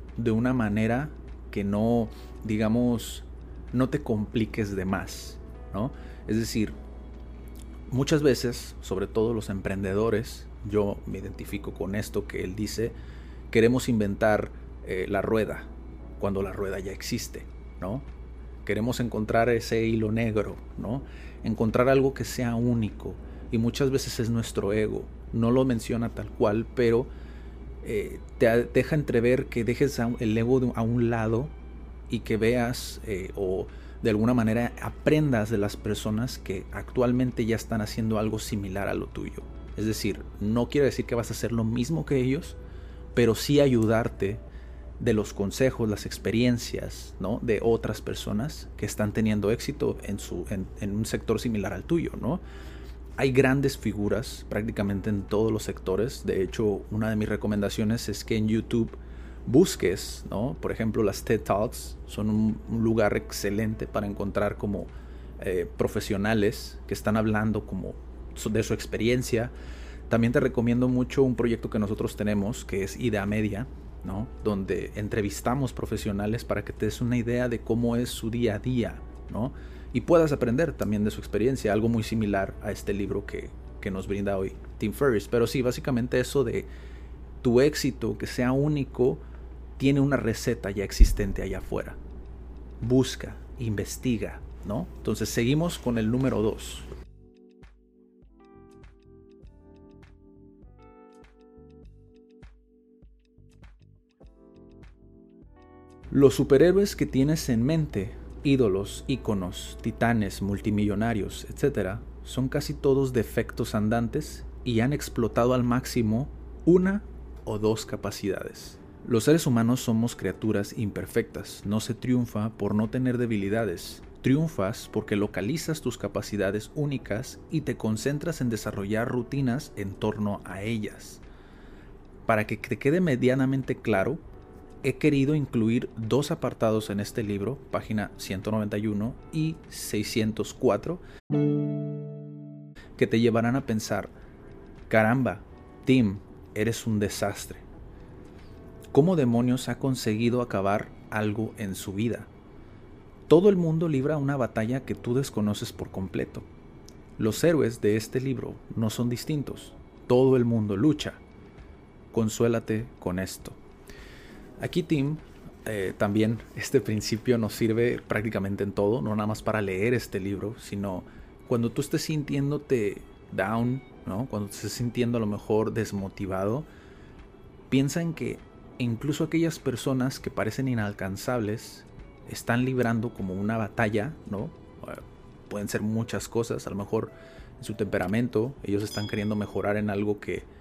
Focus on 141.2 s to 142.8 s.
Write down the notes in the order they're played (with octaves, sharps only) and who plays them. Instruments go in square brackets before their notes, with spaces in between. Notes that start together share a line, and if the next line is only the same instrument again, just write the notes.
[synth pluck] D3 G#3 D4 A4 E5